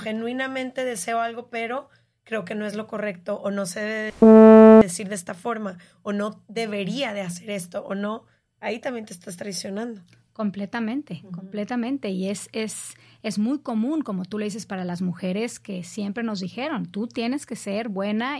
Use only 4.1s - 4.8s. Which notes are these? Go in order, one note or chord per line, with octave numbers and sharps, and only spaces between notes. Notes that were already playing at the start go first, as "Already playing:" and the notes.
A3